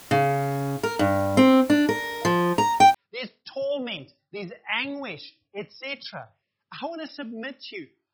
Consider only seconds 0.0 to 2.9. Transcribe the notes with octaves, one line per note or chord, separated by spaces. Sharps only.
C#3
A#4
G2
C4
D4
A#4
F3
A#5
G5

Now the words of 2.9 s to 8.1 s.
There's torment. There's anguish, etc. I want to submit to you.